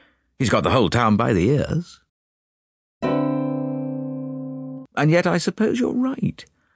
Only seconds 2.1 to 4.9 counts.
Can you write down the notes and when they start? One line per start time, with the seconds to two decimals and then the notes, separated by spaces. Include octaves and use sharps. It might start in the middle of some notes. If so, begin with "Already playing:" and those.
3.02 D3 C4 F#4 B4 E5